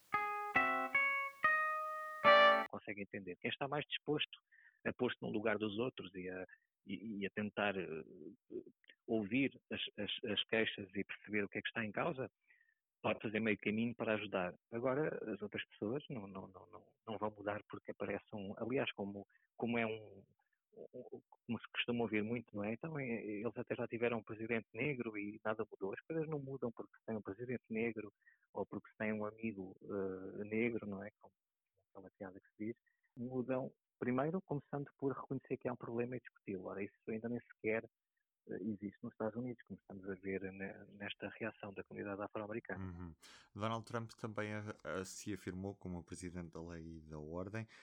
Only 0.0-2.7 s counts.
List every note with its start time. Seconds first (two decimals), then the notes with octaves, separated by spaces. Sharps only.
0.14 G#4
0.56 C4 F#4 E5
0.95 C#5
1.44 D#5
2.25 A3 C#4 G4 D5